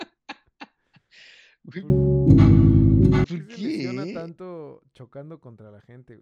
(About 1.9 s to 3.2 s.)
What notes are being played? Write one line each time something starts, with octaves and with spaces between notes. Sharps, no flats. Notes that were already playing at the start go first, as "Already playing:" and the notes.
Already playing: C#2 C#3 F#3 C#4 F#4
G#1 F#2 C#3 E3
C#3 F#3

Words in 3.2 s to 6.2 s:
Se lesiona tanto chocando contra la gente?